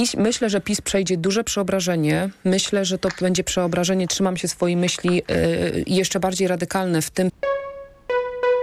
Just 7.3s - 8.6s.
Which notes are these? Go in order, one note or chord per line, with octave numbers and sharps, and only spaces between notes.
C#5
B4
B4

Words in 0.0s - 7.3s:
Myślę, że PiS przejdzie duże przeobrażenie. Myślę, że to będzie przeobrażenie, trzymam się swojej myśli, y, jeszcze bardziej radykalne w tym